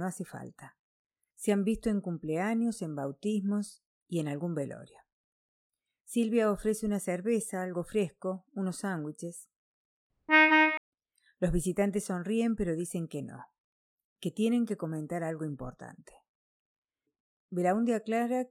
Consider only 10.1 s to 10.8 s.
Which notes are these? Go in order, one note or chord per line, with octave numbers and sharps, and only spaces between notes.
D#4
D#4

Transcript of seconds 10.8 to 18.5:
Los visitantes sonríen pero dicen que no, que tienen que comentar algo importante. Belaunde aclara